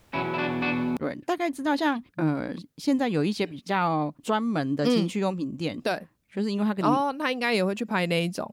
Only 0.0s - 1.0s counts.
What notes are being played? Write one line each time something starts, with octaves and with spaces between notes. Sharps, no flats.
E2 B2 F#3 C#4 E4
E4
D4 F#4
D4 F#4